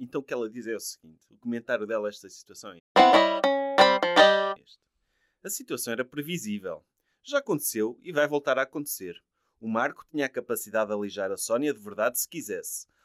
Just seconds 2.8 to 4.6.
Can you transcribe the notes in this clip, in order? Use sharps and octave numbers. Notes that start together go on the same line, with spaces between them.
B3 C4 E4 F#5
G3 E4 C#5 D#5
C#4
G3 C4 D4 B5
F3
G3 G4 D5 D#5